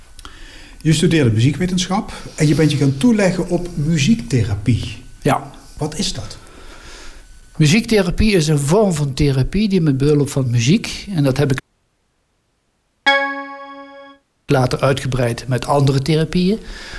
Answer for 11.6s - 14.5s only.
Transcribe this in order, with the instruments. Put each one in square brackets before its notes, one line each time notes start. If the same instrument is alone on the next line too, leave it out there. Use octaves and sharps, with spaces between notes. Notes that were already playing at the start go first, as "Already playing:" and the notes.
[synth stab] C#4 C#6 G#6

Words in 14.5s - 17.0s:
later uitgebreid met andere therapieën,